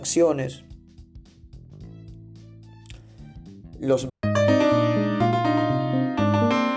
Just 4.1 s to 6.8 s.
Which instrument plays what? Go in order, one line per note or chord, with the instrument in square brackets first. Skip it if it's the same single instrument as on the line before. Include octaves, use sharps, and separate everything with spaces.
[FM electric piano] G#2 [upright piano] D#5
[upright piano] D5
[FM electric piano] C4 [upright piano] D#4
[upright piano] D4
[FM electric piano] A#2
G#3
[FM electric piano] A#2 [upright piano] F4
[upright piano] F4
[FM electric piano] D4 [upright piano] D#4
[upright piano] D#4
[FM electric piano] C3
C4
[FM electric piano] G#2 [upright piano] D4
[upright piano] D4
[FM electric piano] A#3
[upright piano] C4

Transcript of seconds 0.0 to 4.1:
acciones los